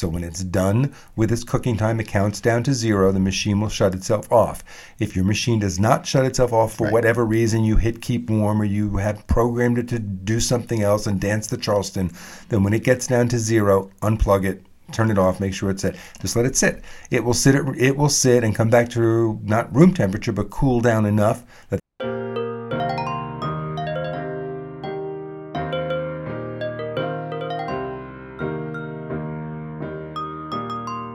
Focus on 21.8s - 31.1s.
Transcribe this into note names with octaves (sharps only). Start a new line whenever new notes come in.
A#2 A#3 G4 C5
A#4
C2 C3 D#3 A#3 C5
F5
G5
A#5
C6
D#2 D#3 G3 D#6
F5
D#5
C5
D#5
C3 D#3 C4 G4 F5
D#3 G3 D#4 G4 G5
D#2 D#3 C4 F5
C5
C5
A#2 G3 D#4 G4
D#5
A#4
D#3 C4 F4 C5
A#4
C5
F5
G5
C2 C3 G3 C4 C6
C3 D#3 G3 A#3 D#4 F6
F6
D#2 D#3 A#3
D#2 D#3 G3
D#6
A#2 G3 A#3 G4 D#6
D#6
C6